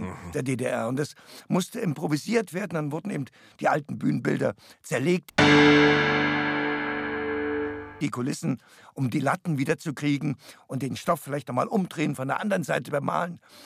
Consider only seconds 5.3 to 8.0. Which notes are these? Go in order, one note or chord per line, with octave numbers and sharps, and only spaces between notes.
G1 D2 D3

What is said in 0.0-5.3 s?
mhm. der DDR. Und es musste improvisiert werden. Dann wurden eben die alten Bühnenbilder zerlegt,